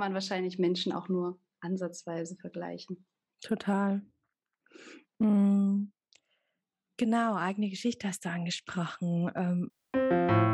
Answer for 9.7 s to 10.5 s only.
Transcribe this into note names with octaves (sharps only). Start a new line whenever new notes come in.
C4
F3
A2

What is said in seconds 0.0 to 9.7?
man wahrscheinlich Menschen auch nur ansatzweise vergleichen. Total. Mhm. Genau, eigene Geschichte hast du angesprochen. Ähm,